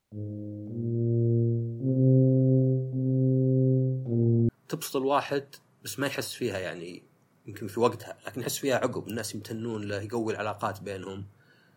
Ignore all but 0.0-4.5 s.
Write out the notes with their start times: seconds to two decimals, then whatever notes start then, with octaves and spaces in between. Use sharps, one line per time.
0.13 G#2
0.69 A#2
1.81 C3
2.94 C3
4.07 A#2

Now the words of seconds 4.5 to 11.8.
تبسط الواحد بس ما يحس فيها يعني يمكن في وقتها لكن يحس فيها عقب. الناس يمتنون له يقوي العلاقات بينهم.